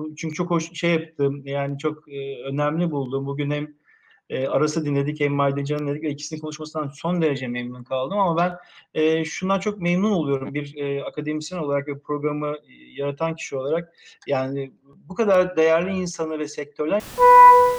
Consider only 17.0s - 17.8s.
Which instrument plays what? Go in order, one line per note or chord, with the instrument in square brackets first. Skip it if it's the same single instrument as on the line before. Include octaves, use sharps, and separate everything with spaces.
[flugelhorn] B4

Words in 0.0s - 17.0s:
çünkü çok hoş şey yaptım. Yani çok e, önemli buldum. Bugün hem e, arası dinledik hem Maydecan'ın dedik ve ikisinin konuşmasından son derece memnun kaldım ama ben e, şundan çok memnun oluyorum bir e, akademisyen olarak ve programı e, yaratan kişi olarak yani bu kadar değerli insanı ve sektörler